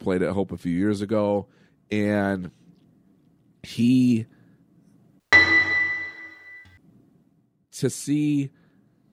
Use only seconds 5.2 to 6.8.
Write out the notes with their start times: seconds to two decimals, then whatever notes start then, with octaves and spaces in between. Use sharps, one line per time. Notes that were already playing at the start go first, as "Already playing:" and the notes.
5.33 B6